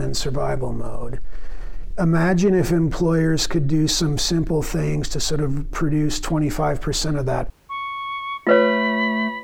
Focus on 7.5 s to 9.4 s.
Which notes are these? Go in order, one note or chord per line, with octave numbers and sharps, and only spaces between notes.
C#6
A3 F4 B4 C#5 B5